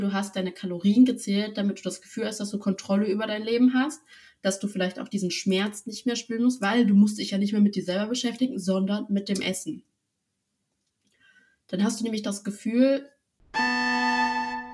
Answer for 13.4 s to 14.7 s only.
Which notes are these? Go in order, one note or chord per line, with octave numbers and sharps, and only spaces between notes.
B3 A5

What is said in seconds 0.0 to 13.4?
Du hast deine Kalorien gezählt, damit du das Gefühl hast, dass du Kontrolle über dein Leben hast, dass du vielleicht auch diesen Schmerz nicht mehr spüren musst, weil du musst dich ja nicht mehr mit dir selber beschäftigen, sondern mit dem Essen. Dann hast du nämlich das Gefühl,